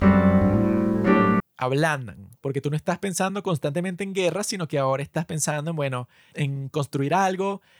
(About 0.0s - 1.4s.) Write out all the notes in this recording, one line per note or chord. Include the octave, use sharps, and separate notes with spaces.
F#2 G3 C4 F#4 A4
G2
A2
F#2 F#3 A3 D4 G4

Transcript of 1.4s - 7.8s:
ablandan, porque tú no estás pensando constantemente en guerra, sino que ahora estás pensando en, bueno, en construir algo,